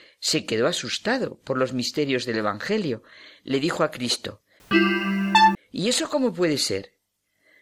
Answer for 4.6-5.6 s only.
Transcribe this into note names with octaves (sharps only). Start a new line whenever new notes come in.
G3 E4 F4
A5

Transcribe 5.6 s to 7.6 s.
¿Y eso cómo puede ser?